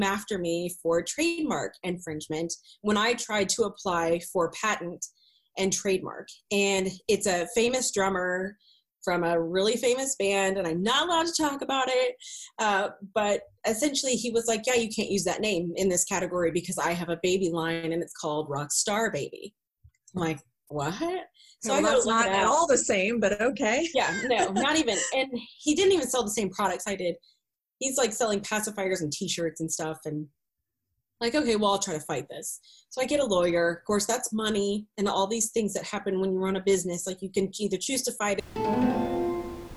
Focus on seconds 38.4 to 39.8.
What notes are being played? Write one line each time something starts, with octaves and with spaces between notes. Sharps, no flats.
A4
G#3
B3
C4
F4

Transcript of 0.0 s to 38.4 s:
after me for trademark infringement when I tried to apply for patent and trademark. And it's a famous drummer from a really famous band, and I'm not allowed to talk about it. Uh, but essentially, he was like, Yeah, you can't use that name in this category because I have a baby line and it's called Rockstar Baby. I'm like, What? So well, I that's not at all the same, but okay. Yeah, no, not even. And he didn't even sell the same products I did. He's like selling pacifiers and t shirts and stuff. And like, okay, well, I'll try to fight this. So I get a lawyer. Of course, that's money and all these things that happen when you run a business. Like you can either choose to fight